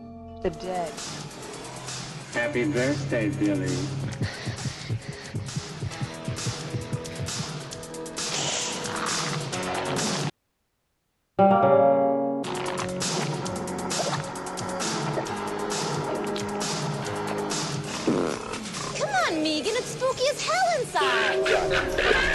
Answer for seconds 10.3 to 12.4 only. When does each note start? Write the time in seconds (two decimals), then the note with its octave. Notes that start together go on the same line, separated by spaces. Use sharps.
11.39 G3
11.51 A#3
11.62 C#3